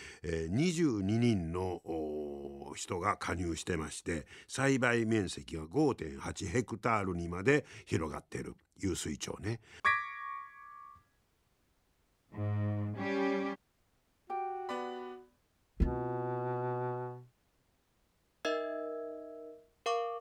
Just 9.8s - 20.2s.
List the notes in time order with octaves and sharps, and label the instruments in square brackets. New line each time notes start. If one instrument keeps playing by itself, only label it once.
[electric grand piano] C#6 D6 G#6 A#6 B6 D7
[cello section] G#2
G3 C#4 G4
[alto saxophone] F#4 [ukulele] G4 G5
[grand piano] B3 D5 B5
[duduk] B2 [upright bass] C4 F4
[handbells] D#4 A#4 D#5 E5 E6 G#6
A#4 F5 C#6 D6